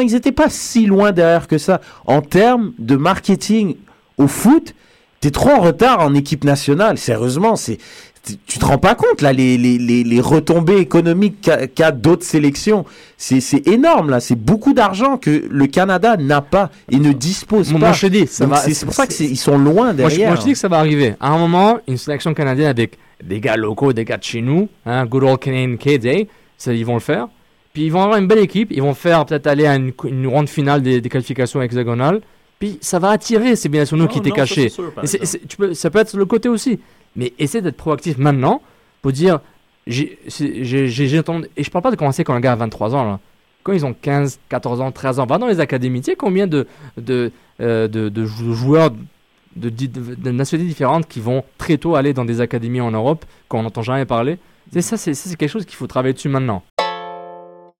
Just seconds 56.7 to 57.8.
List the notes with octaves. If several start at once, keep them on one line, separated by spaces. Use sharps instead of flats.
F3 A4 C#5 B5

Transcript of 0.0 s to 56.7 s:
Ils n'étaient pas si loin derrière que ça. En termes de marketing au foot, t'es trop en retard en équipe nationale. Sérieusement, c'est tu- te rends pas compte là les, les, les, les retombées économiques qu'a d'autres sélections. C'est c'est énorme là. C'est beaucoup d'argent que le Canada n'a pas et ne dispose Moi, pas. moi, je te dis, ça Donc, va- C'est pour ça que c'est- c'est- ils sont loin Moi je, derrière. moi, je dis que ça va arriver. À un moment, une sélection canadienne avec des gars locaux, des gars de chez nous, hein, good old Canadian Kids, eh, ils vont le faire. Puis ils vont avoir une belle équipe, ils vont faire peut-être aller à une, une ronde finale des, des qualifications hexagonales. Puis ça va attirer ces binationaux Non, qui étaient non, cachés. sûr, tu peux, ça peut être le côté aussi. Mais essaie d'être proactif maintenant pour dire. j'ai- entendu- et je parle pas de commencer quand un gars a 23 ans. Là. Quand ils ont 15, 14 ans, 13 ans, va dans les académies. Tu sais combien de, de, euh, de, de jou- joueurs de, de, de- de nationalités différentes qui vont très tôt aller dans des académies en Europe qu'on n'entend jamais parler? C'est ça, c'est quelque chose qu'il faut travailler dessus maintenant.